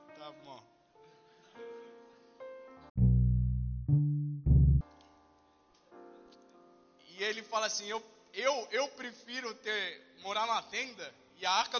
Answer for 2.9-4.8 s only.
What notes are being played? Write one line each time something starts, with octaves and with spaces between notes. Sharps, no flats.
B1
D3
C#2 B2 E3